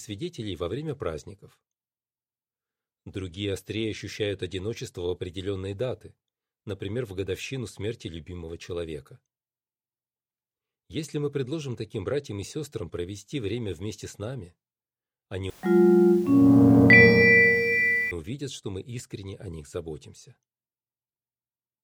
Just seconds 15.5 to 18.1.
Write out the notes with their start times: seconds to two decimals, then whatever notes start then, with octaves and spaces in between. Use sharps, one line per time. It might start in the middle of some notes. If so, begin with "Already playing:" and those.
15.63 F#3 G#3 F4
16.27 F1 F#2 A#2 C#4
16.90 A#4 B6 D7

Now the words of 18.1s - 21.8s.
увидят, что мы искренне о них заботимся.